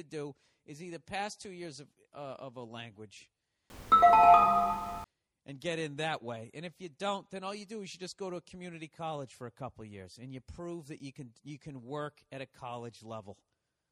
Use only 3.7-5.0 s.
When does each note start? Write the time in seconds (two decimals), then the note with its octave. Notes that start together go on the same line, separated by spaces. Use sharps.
3.92 E6
4.02 F5
4.13 A5
4.23 G#5
4.34 D#6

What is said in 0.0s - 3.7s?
to do is either pass two years of, uh, of a language